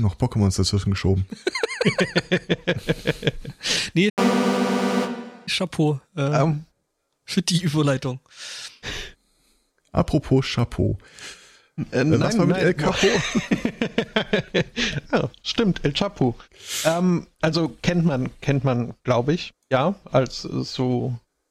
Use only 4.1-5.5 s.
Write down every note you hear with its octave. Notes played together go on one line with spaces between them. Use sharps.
G3 A#3 B3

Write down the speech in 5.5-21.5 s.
Chapeau. Äh, um, ähm. für die Überleitung. Apropos Chapeau. Äh, äh, Was nein, war mit nein. El Capo? ja, stimmt, El Chapo. Ähm, also kennt man, kennt man, glaube ich, ja, als so